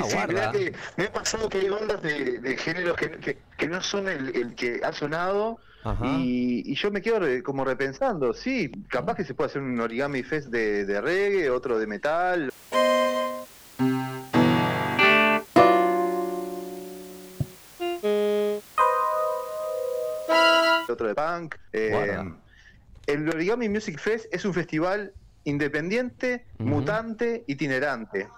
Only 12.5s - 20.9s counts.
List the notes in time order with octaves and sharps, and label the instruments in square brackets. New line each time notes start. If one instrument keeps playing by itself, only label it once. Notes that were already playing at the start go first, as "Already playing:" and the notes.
[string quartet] B3 C5 D#5 C6
[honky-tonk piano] C3
G1 B2 E3
[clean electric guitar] A3 D4 [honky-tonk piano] G4
[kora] F#3 D4 [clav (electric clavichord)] E4 B4 D5 [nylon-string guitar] F4
[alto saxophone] F4
G#3
[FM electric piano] B4 C5 D#5
[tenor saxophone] E4 [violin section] B5 F6